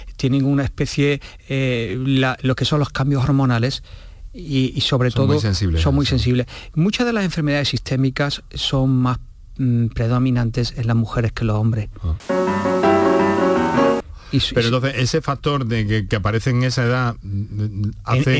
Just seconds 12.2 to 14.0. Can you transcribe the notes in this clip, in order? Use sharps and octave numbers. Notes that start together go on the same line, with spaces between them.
F#3 C#4
G2
F#3 C#4
G2 E4 G4
F#3 C#4
G2
F#3 C#4
E2
B2 A#3 C#4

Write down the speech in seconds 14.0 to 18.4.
Y Pero entonces ese factor de que, que aparece en esa edad mm, en, hace...